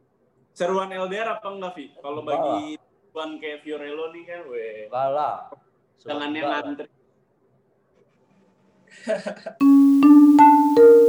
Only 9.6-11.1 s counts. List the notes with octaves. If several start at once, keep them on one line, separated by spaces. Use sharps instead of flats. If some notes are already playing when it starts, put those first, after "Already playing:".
C#4
D4
A5
A#4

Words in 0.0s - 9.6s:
Seruan LDR apa enggak, Vi? Kalau bagi tuan kayak Fiorello nih kan, weh. Sumpah Tangannya ngantri.